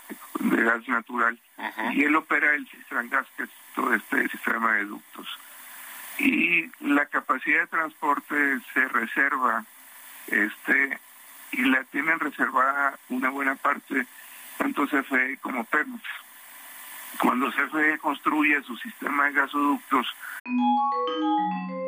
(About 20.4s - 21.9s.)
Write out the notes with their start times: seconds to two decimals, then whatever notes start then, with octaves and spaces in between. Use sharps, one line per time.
20.46 B3
20.58 G#5
20.77 C#6
20.92 B4
21.07 D#4
21.22 G#5
21.38 F#3
21.51 C4
21.69 C5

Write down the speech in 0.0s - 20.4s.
de Gas Natural, y él opera el Cistrangas, que es todo este sistema de ductos. Y la capacidad de transporte se reserva, este, y la tienen reservada una buena parte, tanto CFE como Pemex. Cuando CFE construye su sistema de gasoductos,